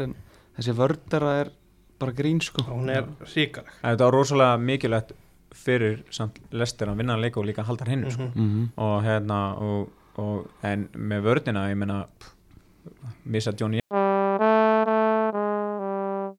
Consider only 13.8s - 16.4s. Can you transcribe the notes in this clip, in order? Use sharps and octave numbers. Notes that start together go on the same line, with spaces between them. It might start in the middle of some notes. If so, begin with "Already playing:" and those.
G3
A3
A3
G#3
G3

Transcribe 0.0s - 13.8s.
en þessi vördera er bara grín sko hún er ríkaleg þetta var rosalega mikilvægt fyrir samt lestir að vinna leik og líka halda hennu sko. Mhm. mm -hmm. og hérna og, og, en með vördina ég meina pff, missa Johnny